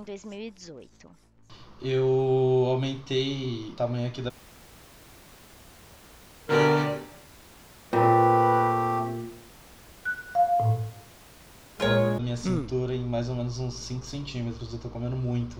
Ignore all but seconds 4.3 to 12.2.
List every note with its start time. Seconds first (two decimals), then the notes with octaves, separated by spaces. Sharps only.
6.49 D2 B2 D3 G4 A#4 D5
7.93 A#2 A3 C4 G4 B4
10.05 F#6
10.35 F5
10.60 A2
11.80 A#1 A#2 G#3 F4 A#4 C#5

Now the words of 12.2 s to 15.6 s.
minha cintura em mais ou menos uns 5 centímetros. Eu tô comendo muito,